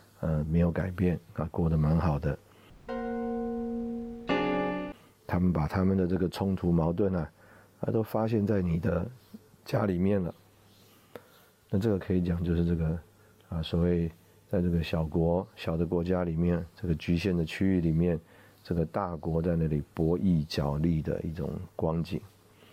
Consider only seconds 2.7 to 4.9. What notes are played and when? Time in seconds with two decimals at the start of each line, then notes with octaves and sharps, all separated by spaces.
2.88 A#3 A#4 C5 F#5
4.29 C#3 F#3 C4 D4 G#4